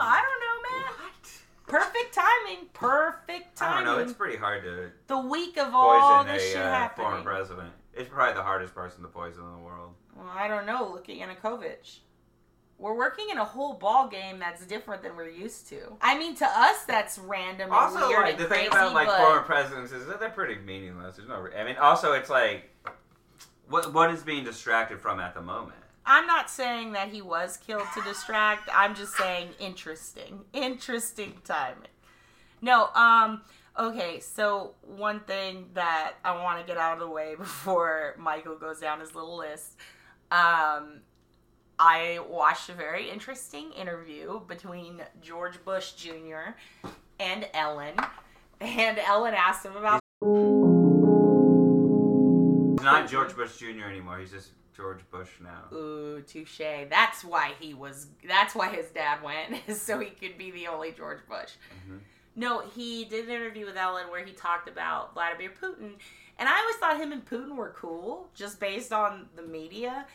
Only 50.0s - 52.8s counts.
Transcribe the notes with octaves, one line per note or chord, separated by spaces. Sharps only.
G#3
C4
F3
D3
G#3
C4
F3
D3
G#3
C4
F3
D3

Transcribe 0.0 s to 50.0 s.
I don't know, man. What? Perfect timing. Perfect timing. I don't know. It's pretty hard to the week of all this a shit uh, happening. former president. It's probably the hardest person to poison in the world. Well, I don't know. Look at Yanukovych. We're working in a whole ball game that's different than we're used to. I mean, to us, that's random and Also, weird like the crazy, thing about like but former presidents is that they're pretty meaningless. There's no. re- I mean, also it's like, what what is being distracted from at the moment? I'm not saying that he was killed to distract. I'm just saying interesting, interesting timing. No, um, okay. So one thing that I want to get out of the way before Michael goes down his little list. Um, I watched a very interesting interview between George Bush Jr. and Ellen, and Ellen asked him about.